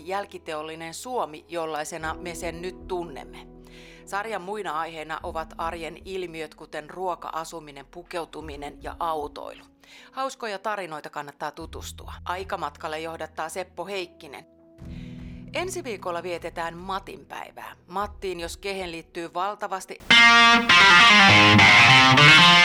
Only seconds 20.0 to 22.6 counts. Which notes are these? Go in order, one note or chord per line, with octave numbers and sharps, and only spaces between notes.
A#3
F3
G3
F3
A#3
G#3
G3
G#2
G2
G#2
A#2
C3
D3
D#3
F3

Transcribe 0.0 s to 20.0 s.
jälkiteollinen Suomi, jollaisena me sen nyt tunnemme? Sarjan muina aiheina ovat arjen ilmiöt, kuten ruoka, asuminen, pukeutuminen ja autoilu. Hauskoja tarinoita kannattaa tutustua. Aikamatkalle johdattaa Seppo Heikkinen. Ensi viikolla vietetään Matin päivää. Mattiin, jos kehen liittyy valtavasti